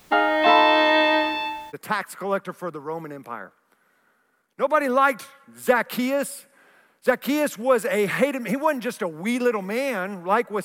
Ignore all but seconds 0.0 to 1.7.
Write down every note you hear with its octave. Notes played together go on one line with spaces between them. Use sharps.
D#4 G#4 F5 D#6
F4 A4 A5 B5